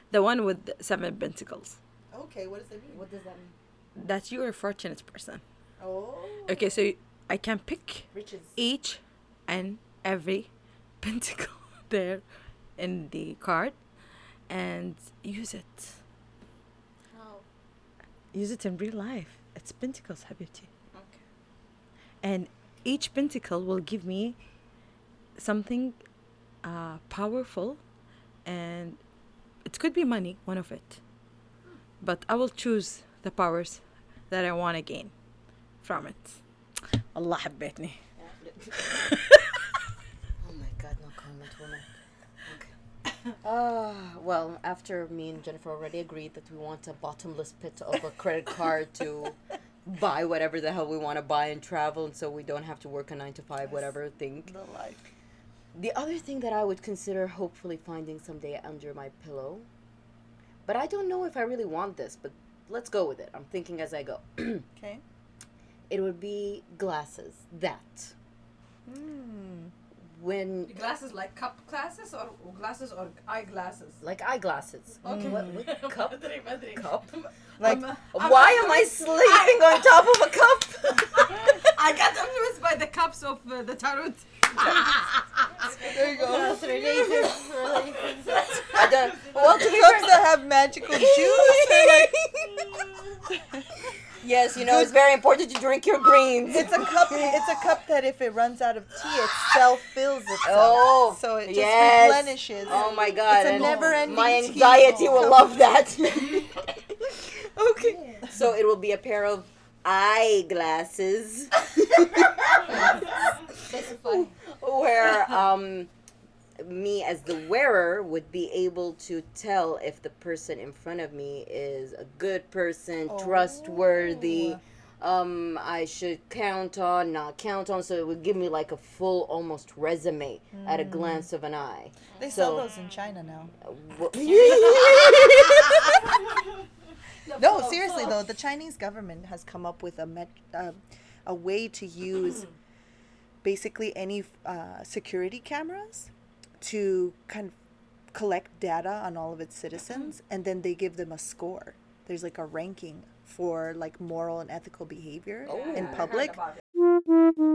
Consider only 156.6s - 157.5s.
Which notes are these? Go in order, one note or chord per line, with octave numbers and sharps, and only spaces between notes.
F4
E4
D#4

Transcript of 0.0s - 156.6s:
The one with the seven pentacles. Okay, what does that mean? What does that mean? That you're a fortunate person. Oh. Okay, so I can pick Riches. each and every pentacle there in the card and use it. How? Use it in real life. It's pentacles, Habibti. Okay. And each pentacle will give me something uh, powerful and it could be money, one of it. But I will choose the powers that I want to gain from it. Allah حبيتني. Oh my god, no comment, woman. Okay. Uh, well, after me and Jennifer already agreed that we want a bottomless pit of a credit card to buy whatever the hell we want to buy and travel, and so we don't have to work a nine to five, whatever thing. The life. The other thing that I would consider hopefully finding someday under my pillow, but I don't know if I really want this, but let's go with it. I'm thinking as I go. okay. It would be glasses. That. Mm. When glasses like cup glasses or glasses or eyeglasses? Like eyeglasses. Okay. Mm. What, what cup? cup. Like I'm, I'm why am I sleeping I, on top of a cup? I got influenced by the cups of uh, the tarot there you go. That's related. I don't, well, to be Cups that have magical juice. They're like, yes, you know it's very important to drink your greens. it's a cup. It's a cup that if it runs out of tea, it self fills itself. Oh, so it just yes. replenishes. Oh my god! It's a never-ending My tea. anxiety will love that. okay, so it will be a pair of eyeglasses. Where um me as the wearer would be able to tell if the person in front of me is a good person, trustworthy, um I should count on, not count on, so it would give me like a full almost resume at a glance of an eye. They sell those in China now. Wh- No, seriously though, the Chinese government has come up with a met, uh, a way to use basically any uh, security cameras to kind of collect data on all of its citizens, and then they give them a score. There's like a ranking for like moral and ethical behavior in public.